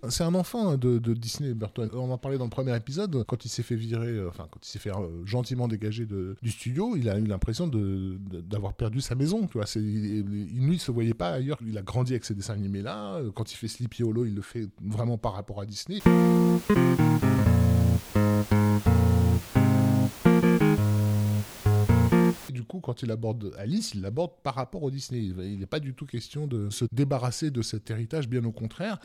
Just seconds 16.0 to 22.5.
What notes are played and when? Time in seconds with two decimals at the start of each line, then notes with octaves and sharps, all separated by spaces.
16.06 F3 A#3
16.70 G#3
16.76 C3 F3
16.99 A#2 D#3
17.22 G#2 C3
17.38 G#2
17.46 F2 A#2
18.15 G#2
18.51 G#2
18.86 F2 A#2
19.55 G#2 C3
20.25 F3 A#3
20.43 F3 A#3
20.60 D#3 G#3
20.78 G#2
21.66 G#2
21.89 F2 A#2
22.12 F3 A#3